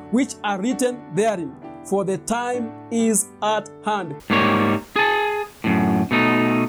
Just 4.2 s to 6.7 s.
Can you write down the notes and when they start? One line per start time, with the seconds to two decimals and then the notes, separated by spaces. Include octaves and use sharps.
4.30 G#2 G3 A#3 C#5
4.96 G#4 A5
5.64 F#2 A2
6.11 B2 A3 D#4